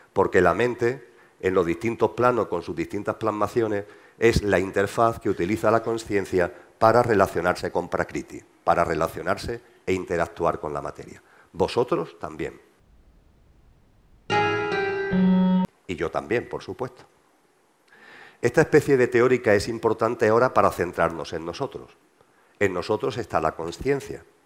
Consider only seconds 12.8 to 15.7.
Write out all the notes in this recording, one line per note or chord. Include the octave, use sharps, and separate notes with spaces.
E4 G#4 A#4
G4
F#3